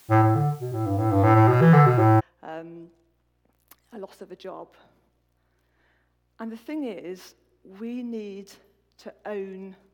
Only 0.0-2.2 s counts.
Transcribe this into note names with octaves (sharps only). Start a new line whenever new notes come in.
A2
A2
D3
B2
A2
G2
A2
G2
A2
A2
B2
E3
D3
B2
A2